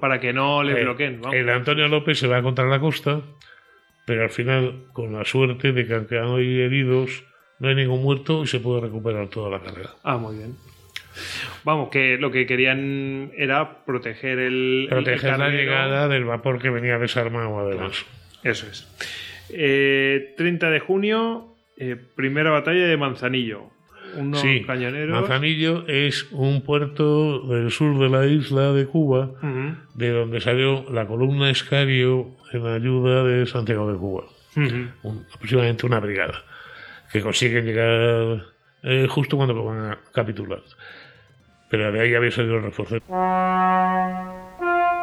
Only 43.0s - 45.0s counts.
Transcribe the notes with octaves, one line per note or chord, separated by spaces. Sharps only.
F#3
F4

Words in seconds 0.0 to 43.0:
para que no le Eh, bloqueen. vamos. el Antonio López se va contra la costa, pero al final, con la suerte de que aunque hay heridos, no hay ningún muerto y se puede recuperar toda la carga. Ah, muy bien. Vamos, que lo que querían era proteger el. el Proteger la llegada del vapor que venía desarmado además. Eso es. Eh, 30 de junio, eh, primera batalla de Manzanillo. Unos Sí, cañoneros. Manzanillo es un puerto del sur de la isla de Cuba, de donde salió la columna Escario en ayuda de Santiago de Cuba. Un- aproximadamente una brigada, que consiguen llegar eh, justo cuando van a capitular. Pero de ahí había salido el refuerzo.